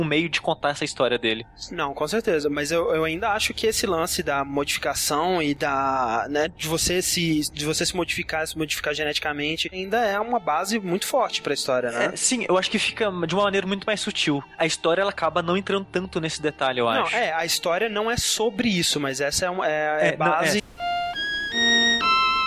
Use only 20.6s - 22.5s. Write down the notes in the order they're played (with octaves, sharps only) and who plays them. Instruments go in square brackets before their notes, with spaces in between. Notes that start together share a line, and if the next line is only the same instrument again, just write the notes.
[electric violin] F5
G#6
A#3 A#6
C6 E6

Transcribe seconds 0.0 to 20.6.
um meio de contar essa história dele. Não, com certeza, mas eu, eu ainda acho que esse lance da modificação e da, né, de você se de você se modificar, se modificar geneticamente, ainda é uma base muito forte pra história, né? É, sim, eu acho que fica de uma maneira muito mais sutil. A história ela acaba não entrando tanto nesse detalhe, eu Não, acho. é, a história não é sobre isso, mas essa é, uma, é, é não, base.